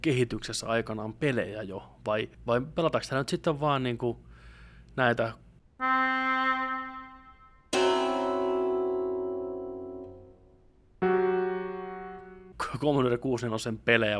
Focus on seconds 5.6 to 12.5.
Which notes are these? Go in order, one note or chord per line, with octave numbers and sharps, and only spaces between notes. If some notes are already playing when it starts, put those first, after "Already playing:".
C4
F#2 F#3 C4 E4
F#3 F#4 G4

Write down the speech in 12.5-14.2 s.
Commodore 64 pelejä,